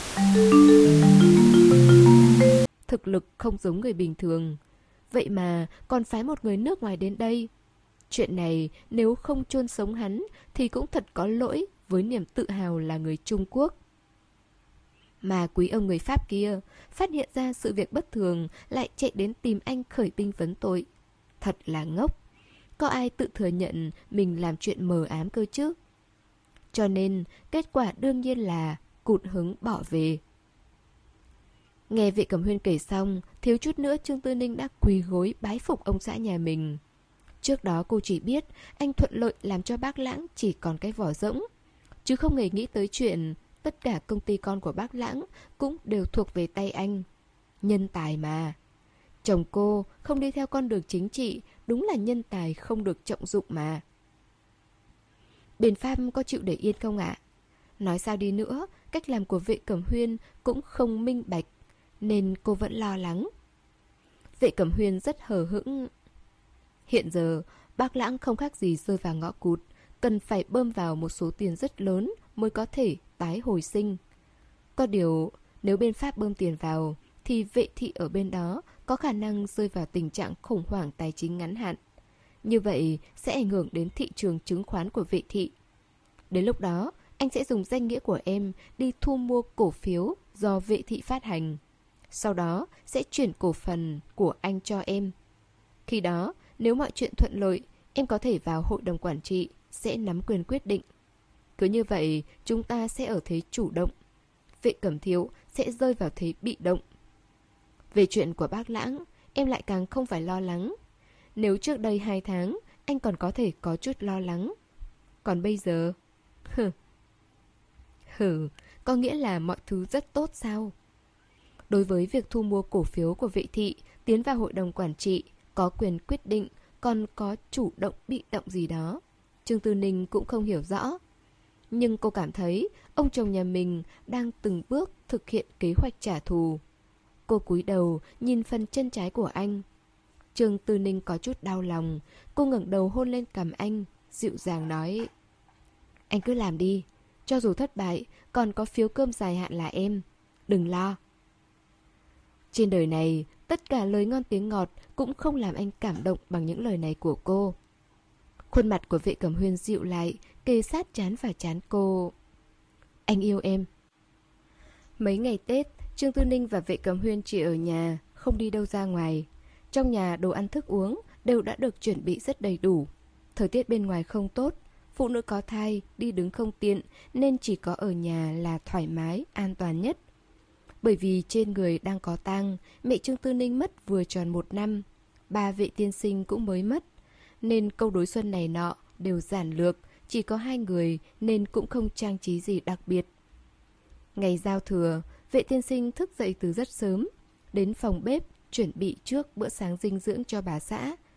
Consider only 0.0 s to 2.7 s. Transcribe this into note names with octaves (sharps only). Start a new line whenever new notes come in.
G3
A4
D4
A4
D#3
G3
F4
A#3
F4
C3
F4
A#3
A3
C5